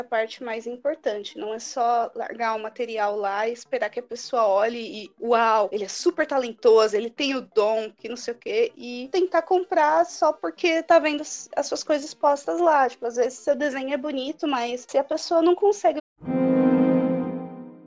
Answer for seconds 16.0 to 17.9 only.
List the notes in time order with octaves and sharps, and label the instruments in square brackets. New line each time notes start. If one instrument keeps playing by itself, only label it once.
[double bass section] D#3 F3 G#3 B3 C4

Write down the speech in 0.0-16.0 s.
a parte mais importante. Não é só largar o material lá e esperar que a pessoa olhe uau, ele é super talentoso, ele tem o dom, que não sei o quê, e tentar comprar só porque tá vendo as suas coisas postas lá. Tipo, às vezes seu desenho é bonito, mas se a pessoa não consegue